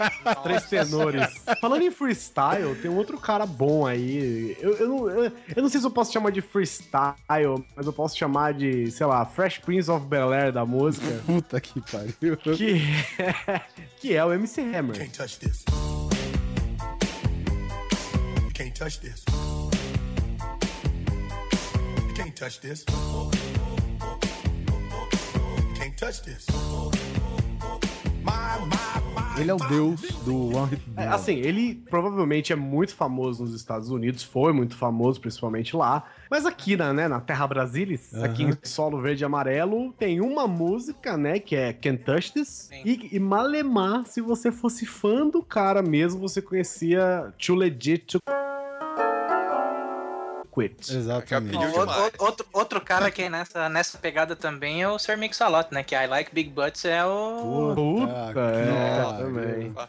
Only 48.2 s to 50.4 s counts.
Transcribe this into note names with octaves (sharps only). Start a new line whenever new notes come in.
C#4 C#5
D#4
A#3 C#4 A4 G#5
E4 F#4 F5 A5
C4 C#4 D5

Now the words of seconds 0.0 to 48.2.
Três tenores. Falando em freestyle, tem um outro cara bom aí. Eu, eu, não, eu, eu não sei se eu posso chamar de freestyle, mas eu posso chamar de, sei lá, Fresh Prince of Bel Air da música. Puta que pariu. que, que é o MC Hammer. Can't touch this. You can't touch this. Can't touch this. Can't touch this. My, my, my. Ele é o deus do One Hit É, Wonder. assim, ele provavelmente é muito famoso nos Estados Unidos, foi muito famoso, principalmente lá. Mas aqui na, né, na Terra Brasilis, aqui em Solo Verde e Amarelo, tem uma música, né, que é Can't Touch This. E, e Malemar, se você fosse fã do cara mesmo, você conhecia Too Legit to